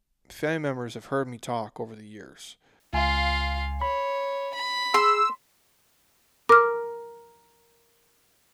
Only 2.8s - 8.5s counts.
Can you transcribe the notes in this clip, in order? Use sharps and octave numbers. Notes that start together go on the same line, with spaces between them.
C#2 F4 F5 G#5
C#5 B5
B5
G#4 C6 E6
A#4 D6 F6